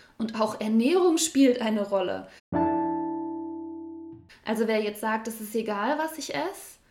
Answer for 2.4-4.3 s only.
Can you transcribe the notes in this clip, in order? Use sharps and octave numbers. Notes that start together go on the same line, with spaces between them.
F2 D4 E4 A5